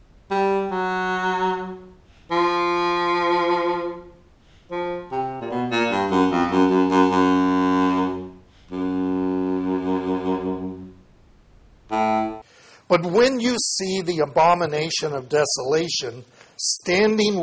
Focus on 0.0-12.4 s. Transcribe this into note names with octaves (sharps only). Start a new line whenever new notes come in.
G3
F#3
F3
F3
C3
A#2
B2
A#2
G2
F#2
F2
F#2
F#2
F#2
F#2
F#2
A2